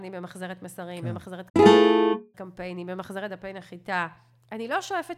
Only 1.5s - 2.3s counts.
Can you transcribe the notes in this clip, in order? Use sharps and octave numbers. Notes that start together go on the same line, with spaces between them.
A3 E4 F4 G#4